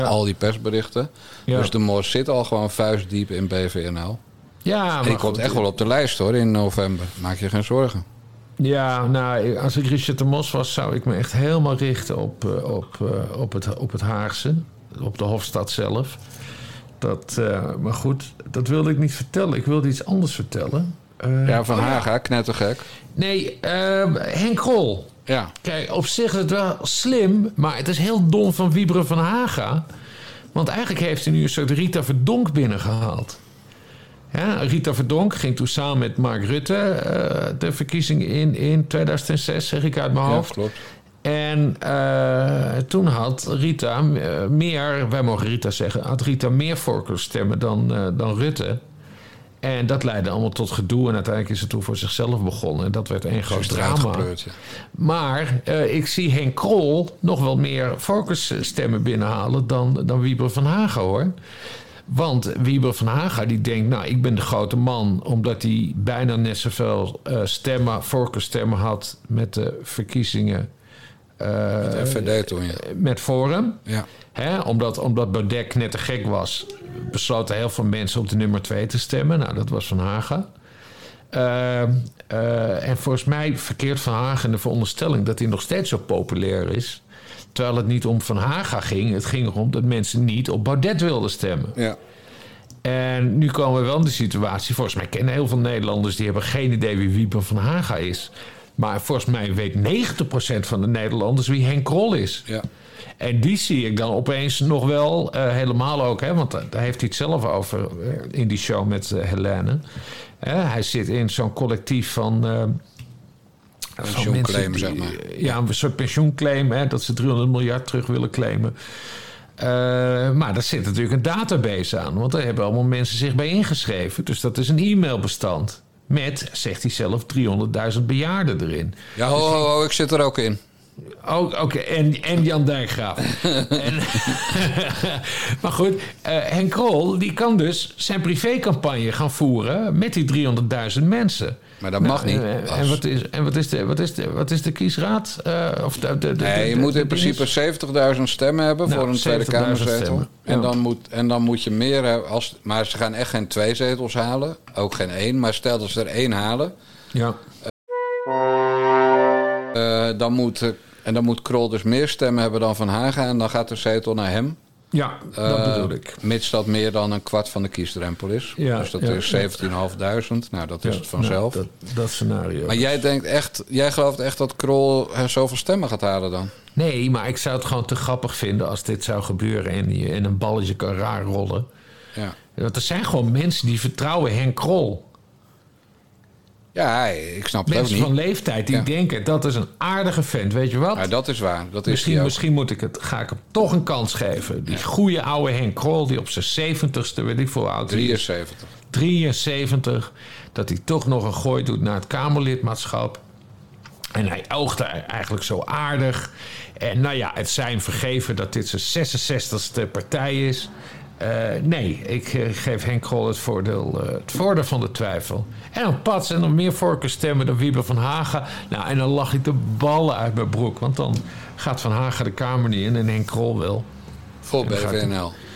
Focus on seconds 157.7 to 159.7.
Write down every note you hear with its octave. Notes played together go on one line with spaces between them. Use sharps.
B4
C3 A#5
D5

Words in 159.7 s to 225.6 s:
dan moet, en dan moet Krol dus meer stemmen hebben dan Van Haga. En dan gaat de zetel naar hem. Ja, dat Eh, bedoel ik. Mits dat meer dan een kwart van de kiesdrempel is. Ja, dus dat ja, is ja. 17.500. Nou, dat is Ja, het vanzelf. nou, dat, dat scenario. Maar jij denkt echt, jij gelooft echt dat Krol eh, zoveel stemmen gaat halen dan? Nee, maar ik zou het gewoon te grappig vinden als dit zou gebeuren en, en een balletje kan raar rollen. Ja. Want er zijn gewoon mensen die vertrouwen Henk Krol. Ja, ik snap het Mensen ook van niet. leeftijd die Ja. denken dat is een aardige vent, weet je wat? Ja, dat is waar. Dat is misschien, moet ik het, ga ik hem toch een kans geven. Die goede oude Henk Krol, die op zijn zeventigste, weet ik voor oud hij is. 73. 73, dat hij toch nog een gooi doet naar het Kamerlidmaatschap. En hij oogde eigenlijk zo aardig. En nou ja, het zijn vergeven dat dit zijn 66ste partij is. Eh, nee, ik eh, geef Henk Krol het voordeel, eh, het voordeel van de twijfel. En dan Pats en dan meer voorkeurstemmen dan Wieber van Haga. Nou, en dan lach ik de ballen uit mijn broek. Want dan gaat Van Haga de Kamer niet in en Henk Krol wel. Voor En